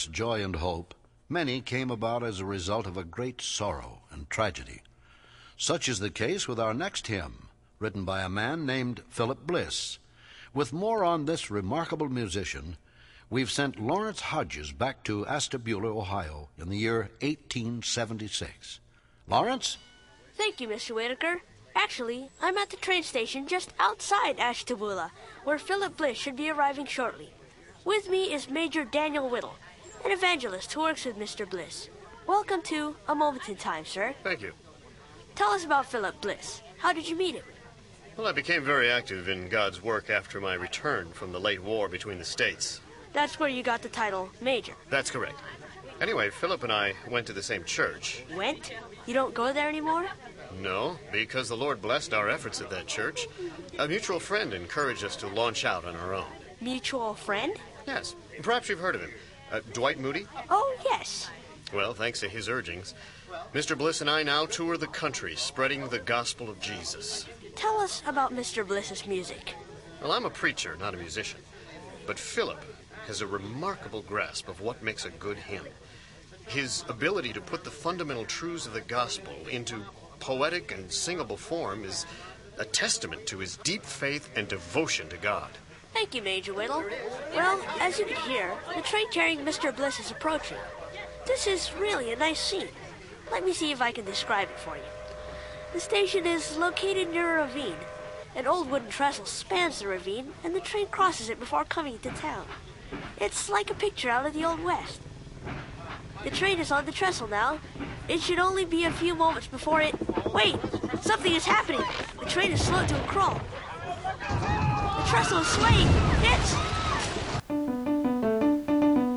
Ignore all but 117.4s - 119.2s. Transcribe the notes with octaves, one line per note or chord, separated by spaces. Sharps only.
D4
B3
D4
B3
A3
D4
D4
D4
B3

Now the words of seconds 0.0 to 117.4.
joy and hope, many came about as a result of a great sorrow and tragedy. Such is the case with our next hymn, written by a man named Philip Bliss. With more on this remarkable musician, we've sent Lawrence Hodges back to Ashtabula, Ohio, in the year 1876. Lawrence? Thank you, Mr. Whitaker. Actually, I'm at the train station just outside Ashtabula, where Philip Bliss should be arriving shortly. With me is Major Daniel Whittle, an evangelist who works with Mr. Bliss. Welcome to A Moment in Time, sir. Thank you. Tell us about Philip Bliss. How did you meet him? Well, I became very active in God's work after my return from the late war between the states. That's where you got the title Major. That's correct. Anyway, Philip and I went to the same church. Went? You don't go there anymore? No, because the Lord blessed our efforts at that church. A mutual friend encouraged us to launch out on our own. Mutual friend? Yes, perhaps you've heard of him. Uh, Dwight Moody? Oh, yes. Well, thanks to his urgings, Mr. Bliss and I now tour the country spreading the gospel of Jesus. Tell us about Mr. Bliss's music. Well, I'm a preacher, not a musician. But Philip has a remarkable grasp of what makes a good hymn. His ability to put the fundamental truths of the gospel into poetic and singable form is a testament to his deep faith and devotion to God. Thank you, Major Whittle. Well, as you can hear, the train carrying Mr. Bliss is approaching. This is really a nice scene. Let me see if I can describe it for you. The station is located near a ravine. An old wooden trestle spans the ravine, and the train crosses it before coming to town. It's like a picture out of the Old West. The train is on the trestle now. It should only be a few moments before it. Wait! Something is happening! The train is slowed to a crawl. The trestle is swaying! It's.